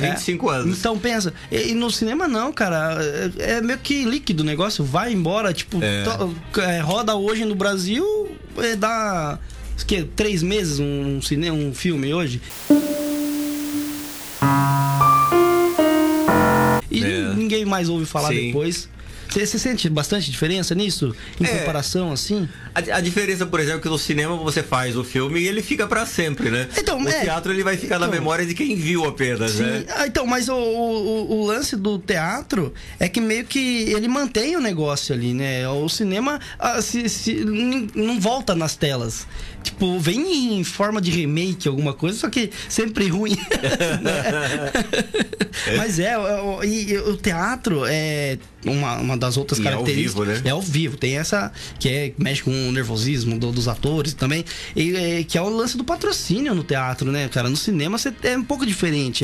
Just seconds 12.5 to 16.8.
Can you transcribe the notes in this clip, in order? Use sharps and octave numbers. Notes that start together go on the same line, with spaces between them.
D4
C#3
D6
F4
D#4
F1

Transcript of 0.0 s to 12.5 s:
25 é. anos. Então pensa. E, no cinema não, cara. É, é, meio que líquido o negócio, vai embora, tipo, é. to, é, roda hoje no Brasil, é, dá que três meses um cinema, um filme hoje